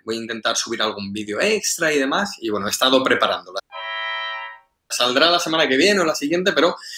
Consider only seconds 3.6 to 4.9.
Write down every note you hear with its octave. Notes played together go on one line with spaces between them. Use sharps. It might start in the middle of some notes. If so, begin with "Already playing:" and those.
C#5 E5 G5 A#5 B5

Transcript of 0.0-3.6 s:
Voy a intentar subir algún vídeo extra y demás y bueno, he estado preparándola.